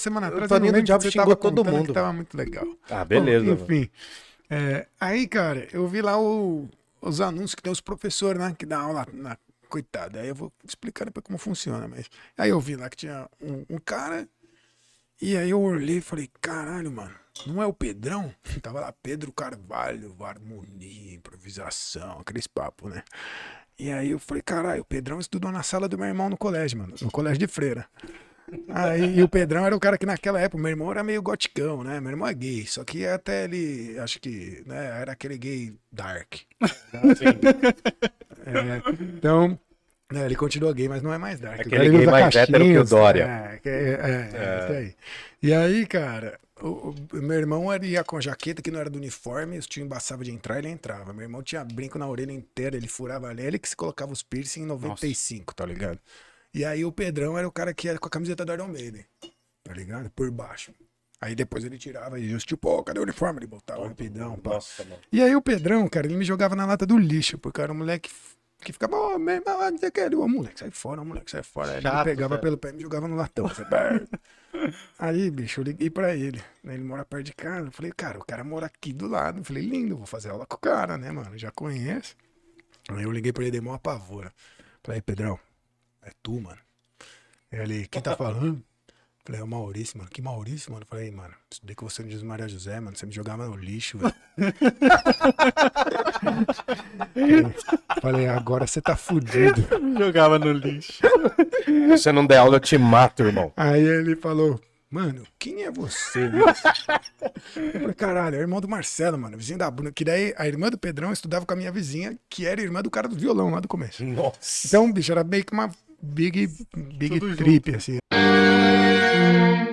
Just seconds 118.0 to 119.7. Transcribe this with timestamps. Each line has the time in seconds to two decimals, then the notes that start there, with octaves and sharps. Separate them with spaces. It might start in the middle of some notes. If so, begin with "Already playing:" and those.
118.13 G2 A#3 F#4 F#5
119.13 F3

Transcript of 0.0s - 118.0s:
semanas O atrás. eu não Toninho do Diabo xingou tava todo mundo. Que tava muito legal. Ah, beleza, enfim. é, aí, cara, eu vi lá o- os anúncios que tem os professores, né? Que dá aula na. Coitado, aí eu vou explicar depois como funciona, mas. Aí eu vi lá que tinha um, um cara. E aí eu olhei e falei, caralho, mano, não é o Pedrão? Tava lá Pedro Carvalho, harmonia, improvisação, aqueles papos, né? E aí eu falei, caralho, o Pedrão estudou na sala do meu irmão no colégio, mano, no colégio de freira. Aí e o Pedrão era o cara que naquela época, meu irmão era meio goticão, né? Meu irmão é gay, só que até ele, acho que, né, era aquele gay dark. É, então, né, ele continua gay, mas não é mais dark. Aquele ele gay mais hétero que o Dória. É, que- é, é, é isso aí. E aí, cara, o, o- meu irmão ele ia com jaqueta que não era do uniforme, os tio embaçava de entrar, ele entrava. Meu irmão tinha brinco na orelha inteira, ele furava ali, ele que se colocava os piercing em 95, tá ligado? E aí o Pedrão era o cara que era com a camiseta do Iron Maiden, tá ligado? Por baixo. Aí depois ele tirava e os tipo, pô, cadê o uniforme? Ele botava rapidão, pá. Nossa, mano. E aí o Pedrão, cara, ele me jogava na lata do lixo, porque era um moleque que ficava, ô, meu irmão, não sei o que, ô, moleque, sai fora, moleque, sai fora. Aí ele me Chato, pegava velho. pelo pé e me jogava no latão. aí, bicho, eu liguei pra ele, né, ele mora perto de casa, eu falei, cara, o cara mora aqui do lado, eu falei, lindo, vou fazer aula com o cara, né, mano, já conheço. Aí eu liguei pra ele, dei uma apavora. Falei, Pedrão, é tu, mano. Ele, quem tá falando? Falei, é o Maurício, mano. Que Maurício, mano? Falei, mano, estudei com você no Jesus Maria José, mano. Você me jogava no lixo, velho. Falei, agora você tá fudido. Jogava no lixo. Se você não der aula, eu te mato, irmão. Aí ele falou, mano, quem é você? bicho?" Eu falei, caralho, é o irmão do Marcelo, mano, vizinho da Bruna. Que daí a irmã do Pedrão estudava com a minha vizinha, que era irmã do cara do violão lá do começo. Nossa. Então, bicho, era meio que uma big, big Tudo trip, assim,